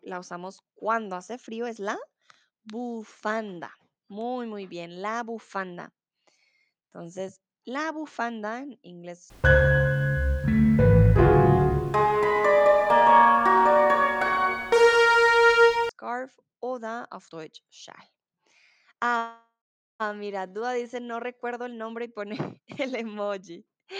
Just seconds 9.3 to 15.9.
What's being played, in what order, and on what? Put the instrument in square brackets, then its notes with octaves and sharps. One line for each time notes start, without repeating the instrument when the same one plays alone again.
[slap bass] C#2 [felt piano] C5 F#6 G#6
[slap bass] D2 A3
[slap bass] G#1 E3 [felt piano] B4
[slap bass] D1 C#2 [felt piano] F4 F#4 G#4
[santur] G#3
B5
D5
D5
A#3
C#5
F#4
D5
C#5
F#5
[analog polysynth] A#4